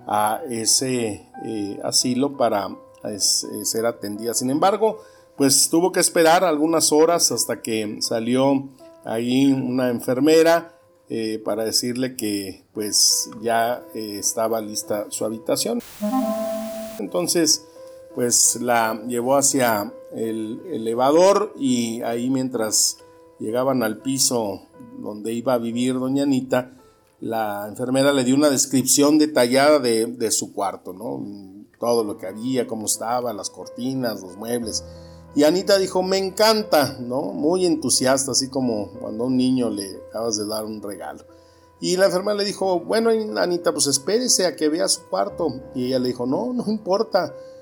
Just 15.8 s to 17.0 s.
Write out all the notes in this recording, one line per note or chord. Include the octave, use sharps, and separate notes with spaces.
G#3
C4
A3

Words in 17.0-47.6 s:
Entonces pues la llevó hacia el elevador y ahí mientras llegaban al piso donde iba a vivir doña Anita, la enfermera le dio una descripción detallada de, su cuarto, ¿no? Todo lo que había, cómo estaba, las cortinas, los muebles. Y Anita dijo, me encanta, ¿no? Muy entusiasta, así como cuando a un niño le acabas de dar un regalo. Y la enfermera le dijo, bueno, Anita, pues espérese a que vea su cuarto. Y ella le dijo, no, no importa.